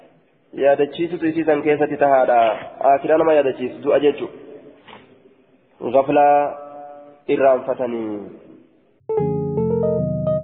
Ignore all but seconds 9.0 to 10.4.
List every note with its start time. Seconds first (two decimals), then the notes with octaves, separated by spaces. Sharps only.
9.09 A4
9.17 F#2 D3 F3 A3 C#4 G#4
9.57 F2 C3 F3 A3 A4
9.70 A#4
9.83 D#5
9.97 F2 C3 D#3 F#3 B3
10.27 D#5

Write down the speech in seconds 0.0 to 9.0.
yaadachiisutu isiisan keessatti tahaadha akira nama yaadachiisu du'a jechu gaflaa irraanfatanii